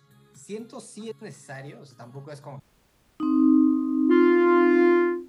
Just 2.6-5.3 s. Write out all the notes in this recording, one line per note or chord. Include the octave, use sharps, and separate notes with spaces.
C4 D#4
F4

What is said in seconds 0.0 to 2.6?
Siento sí es necesario, tampoco es como